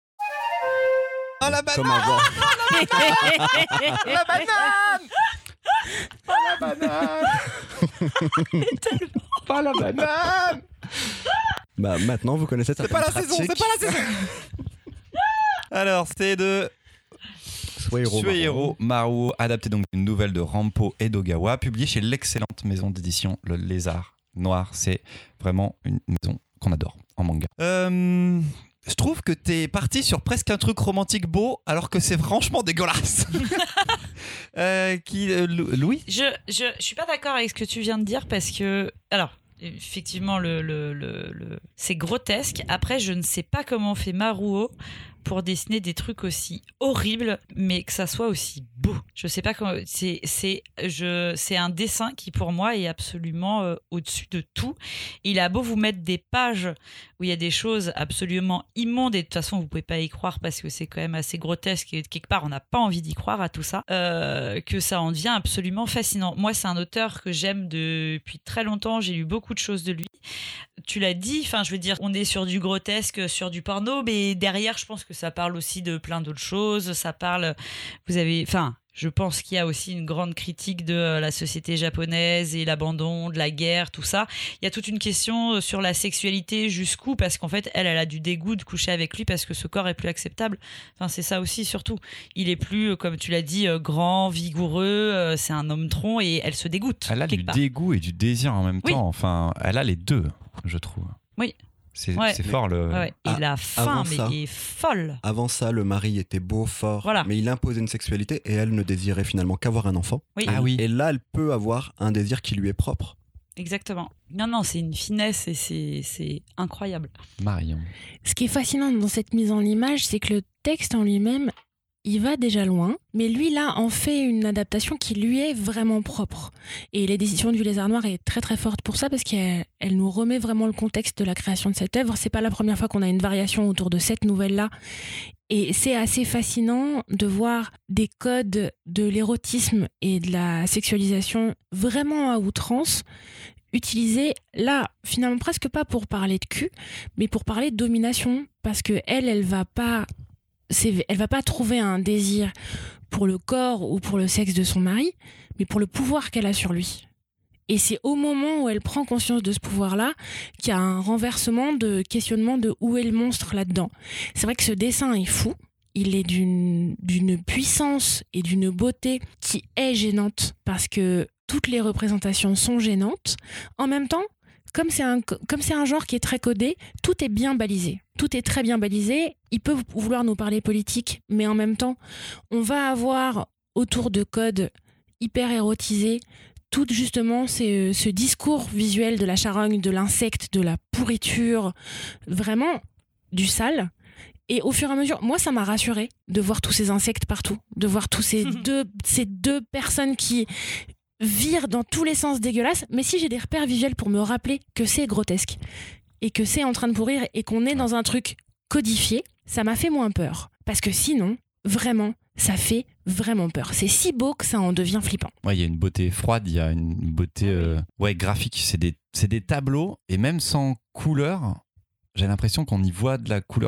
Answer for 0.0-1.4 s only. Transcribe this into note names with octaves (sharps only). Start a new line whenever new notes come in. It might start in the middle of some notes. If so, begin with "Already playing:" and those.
G#5
D5
A#5
F5
C5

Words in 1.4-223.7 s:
non, la banane Comme avant. La banane Pas la banane Pas la banane Bah, maintenant, vous connaissez C'est pas la saison, c'est pas la saison Alors, c'était de Suehiro Suehiro Maruo, adapté donc d'une nouvelle de Rampo Edogawa, publiée chez l'excellente maison d'édition Le Lézard Noir. C'est vraiment une maison qu'on adore en manga. Euh, je trouve que t'es parti sur presque un truc romantique beau, alors que c'est franchement dégueulasse. Euh, qui, euh, Lou- Louis? Je, je, je suis pas d'accord avec ce que tu viens de dire parce que. Alors. Effectivement, le, le, le, le- c'est grotesque. Après, je ne sais pas comment fait Maruo pour dessiner des trucs aussi horribles, mais que ça soit aussi beau. Je sais pas comment. C'est, c'est, je, c'est un dessin qui, pour moi, est absolument euh, au-dessus de tout. Il a beau vous mettre des pages où il y a des choses absolument immondes et de toute façon, vous pouvez pas y croire parce que c'est quand même assez grotesque et quelque part, on n'a pas envie d'y croire à tout ça, euh, que ça en devient absolument fascinant. Moi, c'est un auteur que j'aime depuis très longtemps. J'ai lu beaucoup de choses de lui. Tu l'as dit, enfin, je veux dire, on est sur du grotesque, sur du porno, mais derrière, je pense que ça parle aussi de plein d'autres choses. Ça parle, vous avez, enfin, je pense qu'il y a aussi une grande critique de euh, la société japonaise et l'abandon, de la guerre, tout ça. Il y a toute une question euh, sur la sexualité, jusqu'où, parce qu'en fait, elle, elle a du dégoût de coucher avec lui parce que ce corps est plus acceptable. Enfin, c'est ça aussi, surtout. Il est plus, euh, comme tu l'as dit, grand, vigoureux, c'est un homme tronc et elle se dégoûte. Elle a du part. dégoût et du désir en même Oui. temps. Enfin, elle a les deux, je trouve. Oui. C'est Ouais. fort le. Ouais. Et Ah, la fin, mais ça. est folle. Avant ça, le mari était beau, fort, Voilà. mais il imposait une sexualité et elle ne désirait finalement qu'avoir un enfant. Oui, Ah oui. Et là, elle peut avoir un désir qui lui est propre. exactement. Non, non, c'est une finesse et c'est c'est incroyable. Marion. Ce qui est fascinant dans cette mise en image, c'est que le texte en lui-même, il va déjà loin, mais lui là en fait une adaptation qui lui est vraiment propre. Et les décisions du Lézard Noir est très très forte pour ça parce qu'elle elle nous remet vraiment le contexte de la création de cette œuvre. C'est pas la première fois qu'on a une variation autour de cette nouvelle là. Et c'est assez fascinant de voir des codes de l'érotisme et de la sexualisation vraiment à outrance utilisés là finalement presque pas pour parler de cul mais pour parler de domination parce que elle elle va pas elle va pas trouver un désir pour le corps ou pour le sexe de son mari mais pour le pouvoir qu'elle a sur lui et c'est au moment où elle prend conscience de ce pouvoir-là qu'il y a un renversement de questionnement de où est le monstre là-dedans. C'est vrai que ce dessin est fou. Il est d'une d'une puissance et d'une beauté qui est gênante parce que toutes les représentations sont gênantes. En même temps, comme c'est un, comme c'est un genre qui est très codé, tout est bien balisé. Tout est très bien balisé. Il peut vouloir nous parler politique, mais en même temps, on va avoir autour de codes hyper érotisés tout justement c'est ce discours visuel de la charogne, de l'insecte, de la pourriture, vraiment du sale. Et au fur et à mesure, moi, ça m'a rassuré de voir tous ces insectes partout, de voir tous ces deux, ces deux personnes qui virent dans tous les sens dégueulasses. Mais si j'ai des repères visuels pour me rappeler que c'est grotesque et que c'est en train de pourrir et qu'on est dans un truc codifié, ça m'a fait moins peur. Parce que sinon, vraiment, ça fait vraiment peur. C'est si beau que ça en devient flippant. Ouais, il y a une beauté froide, il y a une beauté Ah euh, ouais, graphique. C'est des, des tableaux, et même sans couleur, j'ai l'impression qu'on y voit de la couleur.